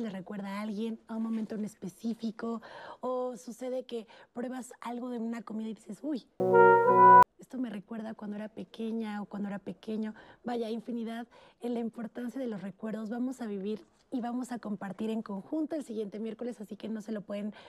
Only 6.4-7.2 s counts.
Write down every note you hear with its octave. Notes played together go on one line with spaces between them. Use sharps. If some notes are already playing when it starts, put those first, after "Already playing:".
Already playing: B2 F#3
A#4
B2 F#3 B4